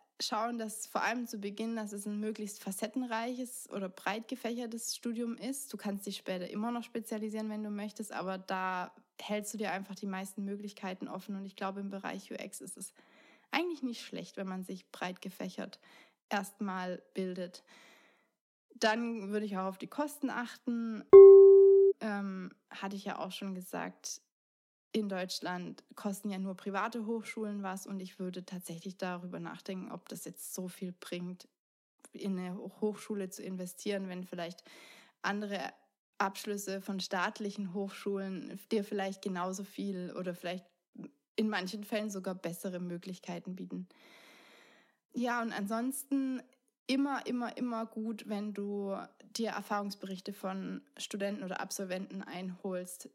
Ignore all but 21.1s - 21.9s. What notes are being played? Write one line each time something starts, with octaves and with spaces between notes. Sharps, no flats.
G4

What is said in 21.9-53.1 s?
Ähm, hatte ich ja auch schon gesagt, in Deutschland kosten ja nur private Hochschulen was und ich würde tatsächlich darüber nachdenken, ob das jetzt so viel bringt, in eine Hochschule zu investieren, wenn vielleicht andere Abschlüsse von staatlichen Hochschulen dir vielleicht genauso viel oder vielleicht in manchen Fällen sogar bessere Möglichkeiten bieten. Ja, und ansonsten immer, immer, immer gut, wenn du dir Erfahrungsberichte von Studenten oder Absolventen einholst.